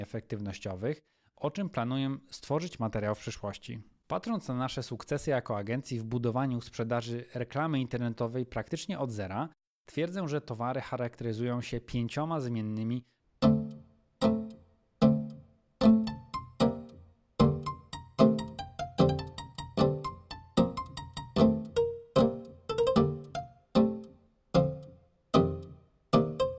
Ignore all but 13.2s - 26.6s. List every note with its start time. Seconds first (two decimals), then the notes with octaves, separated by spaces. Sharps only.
13.42 D3 A3 C4 A5
14.22 A2 A3 C4 A#5
15.02 D3 A3 C4
15.81 A2 A3 C4 A5
16.07 A5
16.34 C6
16.60 C3 G3 A#3 A#5
17.40 G2 D3 G3 A#3 C6
17.66 C6
17.93 A#5
18.19 C3 D#3 A3 C4 C6
18.39 A#5
18.59 G5
18.79 F5
18.99 F2 D3 G3 C4 G5
19.09 G5
19.19 A5
19.38 A#5
19.59 A#5
19.78 G2 D3 G3 C4 A5
20.05 C6
20.31 A5
20.57 A#2 F3 C4 A#5
20.77 C6
20.97 A#5
21.17 A#5
21.37 G2 D#3 A3 C4 A5
21.77 A#4
22.16 C3 G3 A#3 C5
22.70 A4
22.78 A#4
22.87 C5
22.96 D3 G3 A#3 D5
23.35 F5
23.75 A2 G3 C4 A5
24.55 D3 F3 C4 F5
25.34 F2 C3 D#3 G3 C4 D#5
26.13 C3 D#3 A#3 D5
26.40 C5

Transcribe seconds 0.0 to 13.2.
efektywnościowych, o czym planuję stworzyć materiał w przyszłości. Patrząc na nasze sukcesy jako agencji w budowaniu sprzedaży reklamy internetowej praktycznie od zera, twierdzę, że towary charakteryzują się pięcioma zmiennymi,